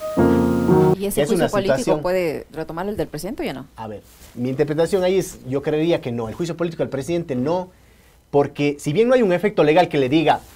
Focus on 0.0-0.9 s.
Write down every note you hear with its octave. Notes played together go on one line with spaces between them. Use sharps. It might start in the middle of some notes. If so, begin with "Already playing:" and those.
Already playing: D#5
F2 C#3 F3 A#3
D#3 F#3